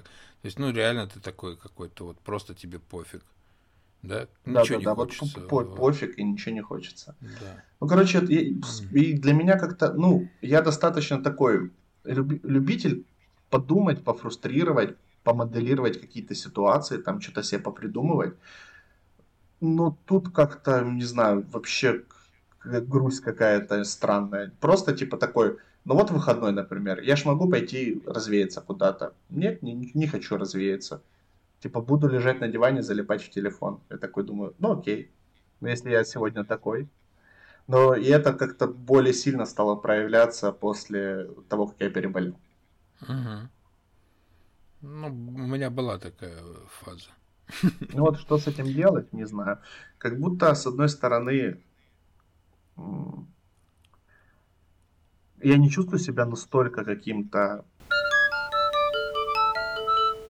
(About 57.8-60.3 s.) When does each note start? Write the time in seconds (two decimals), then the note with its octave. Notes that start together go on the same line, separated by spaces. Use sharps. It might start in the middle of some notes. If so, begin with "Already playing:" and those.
57.91 D5 F6
58.04 F6
58.11 D6 G#6
58.32 A5 F6
58.52 D5 E6
58.73 D5 D6
58.94 A4 F6
59.14 A4 D6
59.27 D6
59.35 A5 E6
59.55 E5 F6
59.76 A4
59.87 E6
59.97 A4